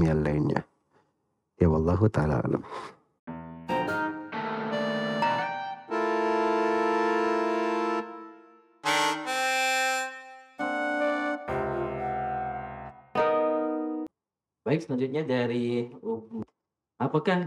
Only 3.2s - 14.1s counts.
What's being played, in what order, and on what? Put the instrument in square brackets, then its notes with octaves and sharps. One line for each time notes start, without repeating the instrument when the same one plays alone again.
[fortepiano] E2
[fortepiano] B1 D3 F3 [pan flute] C5 [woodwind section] G5 A#5
[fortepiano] G#2 [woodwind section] D#4 [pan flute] F6
[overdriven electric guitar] D#2 A3
[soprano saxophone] D5
[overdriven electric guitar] B2 E3 [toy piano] A#5
[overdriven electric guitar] F#5 G5
[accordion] A3 E4 F4 A4 A#4 A5
[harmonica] D#3 D4 A4
C4
[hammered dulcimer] A#3 C4 D4 [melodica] F#5
[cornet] D5
[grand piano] C#2 C3 [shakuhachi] F4
[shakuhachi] F#5
[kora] B3 D#4 A#4